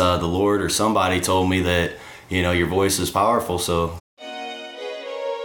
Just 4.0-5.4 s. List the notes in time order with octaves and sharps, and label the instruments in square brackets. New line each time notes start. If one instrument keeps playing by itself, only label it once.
[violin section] A#3 C#4 F4 D#5 F#5
C#4 G#4 B4 D#5
A#4 C#5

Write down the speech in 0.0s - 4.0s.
uh, the lord or somebody told me that you know your voice is powerful so